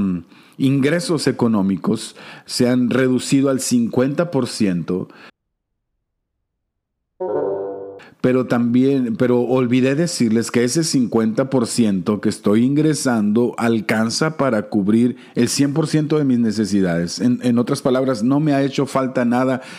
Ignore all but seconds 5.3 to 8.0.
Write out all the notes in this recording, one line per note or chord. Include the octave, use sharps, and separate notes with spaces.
F#3
G#2
D3
G2